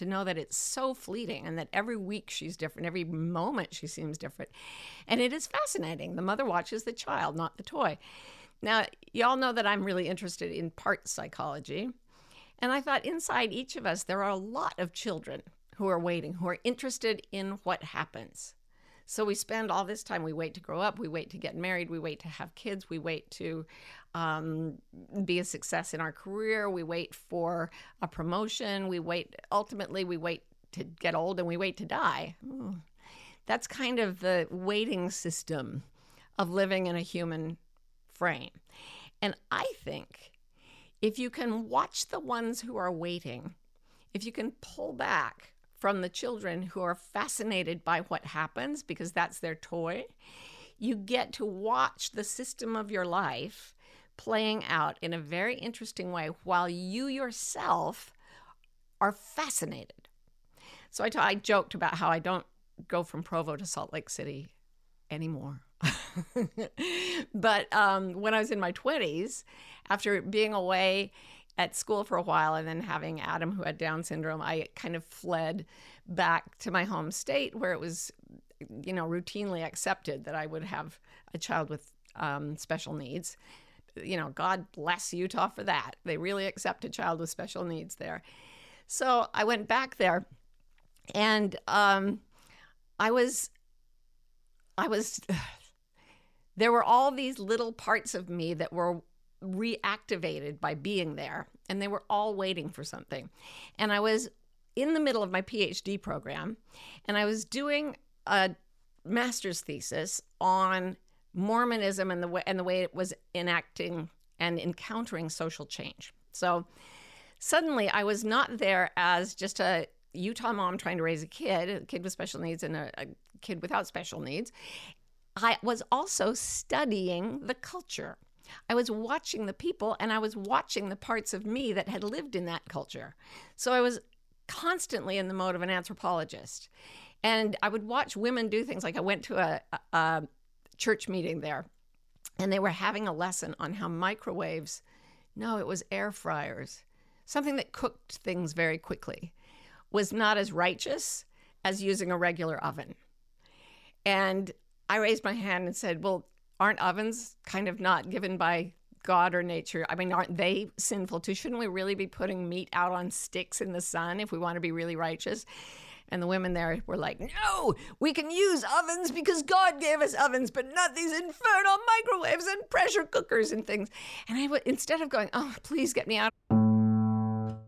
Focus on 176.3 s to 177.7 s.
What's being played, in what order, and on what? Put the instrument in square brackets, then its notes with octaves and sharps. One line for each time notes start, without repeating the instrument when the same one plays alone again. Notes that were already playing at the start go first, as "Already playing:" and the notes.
[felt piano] A2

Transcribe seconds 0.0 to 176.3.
know that it's so fleeting and that every week she's different, every moment she seems different. And it is fascinating. The mother watches the child, not the toy. Now, y'all know that I'm really interested in part psychology. And I thought inside each of us, there are a lot of children who are waiting, who are interested in what happens. So we spend all this time, we wait to grow up, we wait to get married, we wait to have kids, we wait to um, be a success in our career, we wait for a promotion, we wait, ultimately, we wait to get old and we wait to die. That's kind of the waiting system of living in a human frame. And I think if you can watch the ones who are waiting, if you can pull back from the children who are fascinated by what happens because that's their toy. You get to watch the system of your life playing out in a very interesting way while you yourself are fascinated. So I, t- I joked about how I don't go from Provo to Salt Lake City anymore. but um, when I was in my 20s, after being away at school for a while and then having Adam, who had Down syndrome, I kind of fled back to my home state where it was, you know, routinely accepted that I would have a child with um, special needs. You know, God bless Utah for that. They really accept a child with special needs there. So I went back there and um, I was, I was, there were all these little parts of me that were reactivated by being there, and they were all waiting for something. And I was in the middle of my PhD program, and I was doing a master's thesis on Mormonism and the way and the way it was enacting and encountering social change. So suddenly I was not there as just a Utah mom trying to raise a kid, a kid with special needs and a, a kid without special needs. I was also studying the culture. I was watching the people and I was watching the parts of me that had lived in that culture. So I was constantly in the mode of an anthropologist. And I would watch women do things like I went to a, a church meeting there and they were having a lesson on how microwaves, no, it was air fryers, something that cooked things very quickly, was not as righteous as using a regular oven. And I raised my hand and said, Well, aren't ovens kind of not given by God or nature? I mean, aren't they sinful too? Shouldn't we really be putting meat out on sticks in the sun if we want to be really righteous? And the women there were like, no, we can use ovens because God gave us ovens, but not these infernal microwaves and pressure cookers and things. And I would, instead of going, oh, please get me out